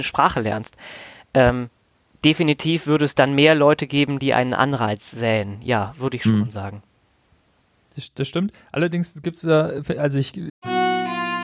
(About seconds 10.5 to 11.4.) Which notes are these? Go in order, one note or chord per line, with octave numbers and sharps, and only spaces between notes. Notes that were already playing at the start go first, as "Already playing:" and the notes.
A#2 F#3 B3 E4 F#4
F4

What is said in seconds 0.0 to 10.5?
Sprache lernst. Ähm, definitiv würde es dann mehr Leute geben, die einen Anreiz säen. Ja, würde ich schon mhm. sagen. Das, stimmt. Allerdings gibt es ja, also ich